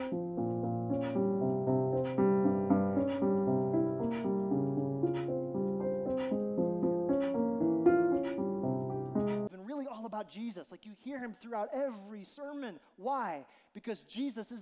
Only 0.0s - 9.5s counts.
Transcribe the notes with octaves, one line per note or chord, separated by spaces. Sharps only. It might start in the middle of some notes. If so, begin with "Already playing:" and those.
Already playing: C4
F3
A#2
A#2
C#4
G3
C3
C3
C4
G3
G2
G2
C#4
G3
C3
E4
A#3
G3
C#3
C#3
F4
C4
G3
C5
C4
G#3
F3
F3
C#4
A#3
E3
F4
C#4
G3
C3
G4
G#3